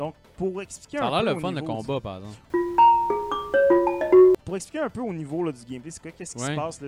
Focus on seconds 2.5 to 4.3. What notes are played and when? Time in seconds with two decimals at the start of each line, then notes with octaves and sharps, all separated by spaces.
2.54 F4
2.78 A#5
3.10 G#4
3.32 D6
3.54 C#5
3.70 F4
3.87 A5
4.01 D#5
4.12 F#4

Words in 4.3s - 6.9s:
Pour expliquer un peu au niveau là, du gameplay, c'est quoi qu'est-ce qui Ouais. se passe?